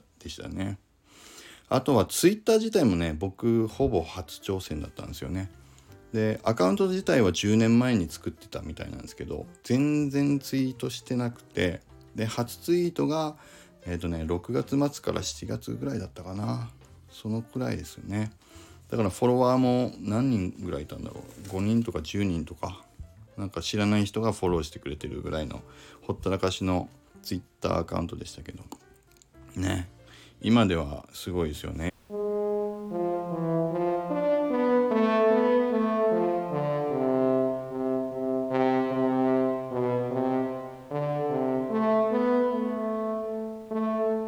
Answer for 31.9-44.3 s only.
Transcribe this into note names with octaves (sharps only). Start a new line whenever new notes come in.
G#3
F3
E3
F3
D4
B3
A3
B3
A3
F3
D3
C3
C3
C3
C3
C3
B2
C3
D3
C3
A3
B3
A3
A3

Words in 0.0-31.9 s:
でしたね。あとはツイッター自体もね僕ほぼ初挑戦だったんですよね。でアカウント自体は10年前に作ってたみたいなんですけど全然ツイートしてなくて で初ツイートが えっ、ー、とね6月末から7月ぐらいだったかな。そのくらいですよね。だからフォロワーも何人ぐらいいたんだろう。5人とか10人とか。なんか知らない人がフォローしてくれてるぐらいのほったらかしのツイッターアカウントでしたけど。ね。今ではすごいですよね。